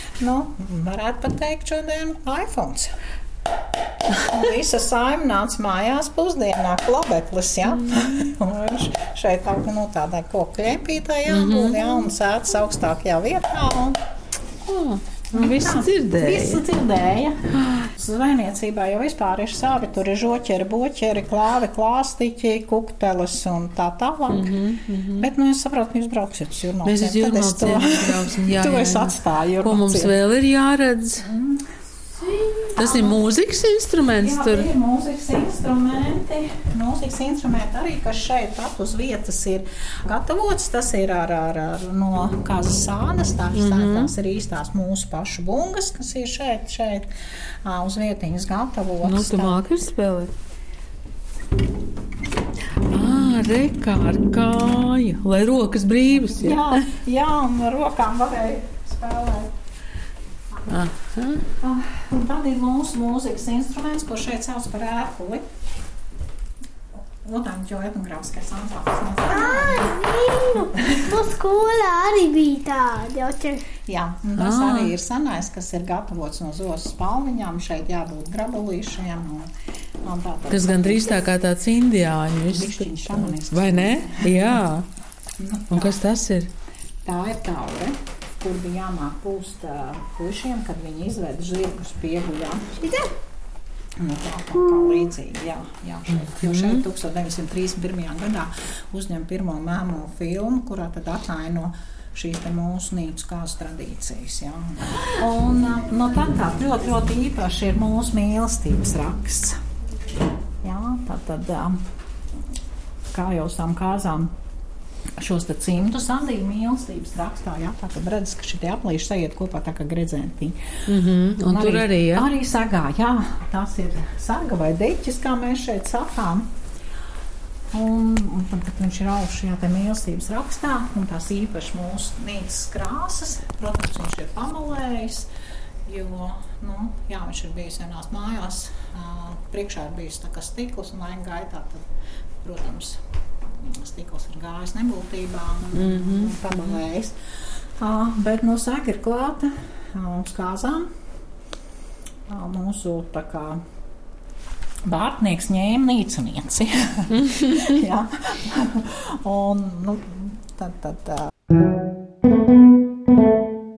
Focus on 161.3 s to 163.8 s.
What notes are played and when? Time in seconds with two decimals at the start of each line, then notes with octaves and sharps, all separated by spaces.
161.50 E3
161.60 F#3
162.24 B3
162.31 A3
162.48 B3
163.08 B3
163.18 A3